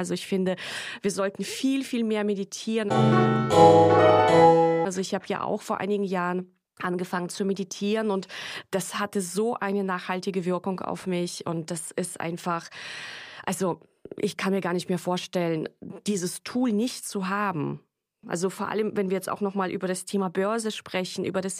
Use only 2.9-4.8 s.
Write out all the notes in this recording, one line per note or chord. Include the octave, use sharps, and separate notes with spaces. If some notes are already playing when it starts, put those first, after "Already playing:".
Already playing: C3 D#3 A3 F#4 A4
F#4 A4
G#2 E3 G#3
F#4 A4
D#5 F#5
F#5 A5
F#5 A5
E3 E5 G#5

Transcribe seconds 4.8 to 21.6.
Also ich habe ja auch vor einigen Jahren angefangen zu meditieren und das hatte so eine nachhaltige Wirkung auf mich und das ist einfach, also ich kann mir gar nicht mehr vorstellen, dieses Tool nicht zu haben. Also vor allem, wenn wir jetzt auch nochmal über das Thema Börse sprechen, über das